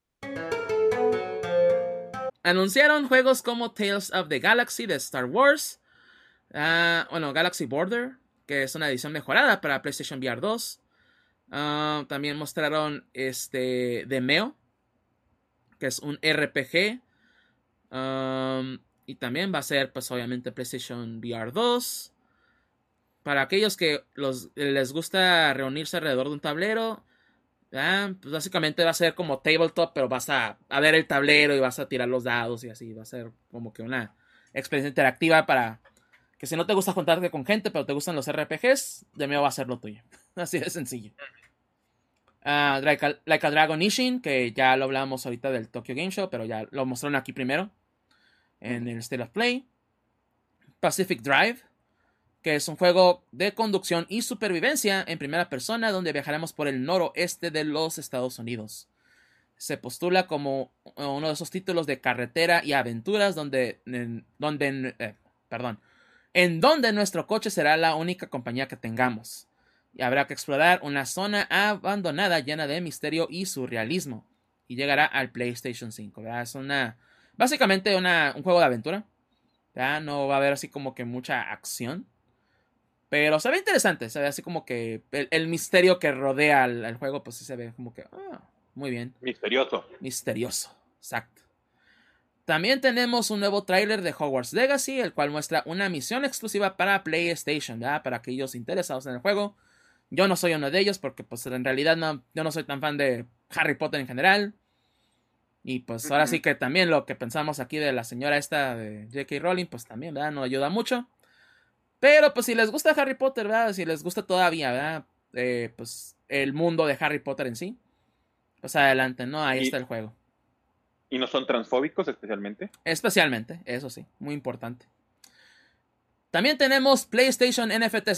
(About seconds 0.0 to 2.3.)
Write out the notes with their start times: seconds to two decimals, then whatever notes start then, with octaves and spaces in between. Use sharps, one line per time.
0.23 C#4
0.36 E3
0.52 A#4
0.69 A4
0.92 B3
1.12 F#3
1.43 F3
1.70 A#3
2.14 C4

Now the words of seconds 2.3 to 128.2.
anunciaron juegos como Tales of the Galaxy de Star Wars. Ah, bueno, Galaxy Border, que es una edición mejorada para PlayStation VR 2. Ah, también mostraron este Demeo, que es un RPG. Um, y también va a ser, pues obviamente, PlayStation VR 2. Para aquellos que les gusta reunirse alrededor de un tablero, ah, pues básicamente va a ser como tabletop, pero vas a, a ver el tablero y vas a tirar los dados y así. Va a ser como que una experiencia interactiva para que si no te gusta juntarte con gente, pero te gustan los RPGs, de va a ser lo tuyo. Así de sencillo. Ah, like, a, like a Dragon Ishin, que ya lo hablábamos ahorita del Tokyo Game Show, pero ya lo mostraron aquí primero en el State of Play. Pacific Drive, que es un juego de conducción y supervivencia en primera persona donde viajaremos por el noroeste de los Estados Unidos. Se postula como uno de esos títulos de carretera y aventuras donde, en, donde eh, perdón, en donde nuestro coche será la única compañía que tengamos. Y habrá que explorar una zona abandonada llena de misterio y surrealismo. Y llegará al PlayStation 5. ¿verdad? Es una. Básicamente una, un juego de aventura. ¿verdad? No va a haber así como que mucha acción. Pero se ve interesante. Se ve así como que el, el misterio que rodea al, al, juego, pues sí se ve como que. Ah, muy bien. Misterioso. Misterioso. Exacto. También tenemos un nuevo tráiler de Hogwarts Legacy, el cual muestra una misión exclusiva para PlayStation, ¿verdad? Para aquellos interesados en el juego. Yo no soy uno de ellos porque pues en realidad no, yo no soy tan fan de Harry Potter en general. Y pues uh -huh. ahora sí que también lo que pensamos aquí de la señora esta de J.K. Rowling, pues también, ¿verdad? No ayuda mucho. Pero pues si les gusta Harry Potter, ¿verdad? Si les gusta todavía, ¿verdad? Eh, pues el mundo de Harry Potter en sí. Pues adelante, ¿no? Ahí y, está el juego. ¿Y no son transfóbicos especialmente? Especialmente, eso sí, muy importante. También tenemos PlayStation NFTs.